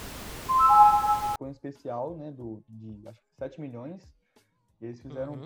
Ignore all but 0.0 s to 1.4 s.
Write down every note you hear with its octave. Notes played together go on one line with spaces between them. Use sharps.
C6
E6
G#5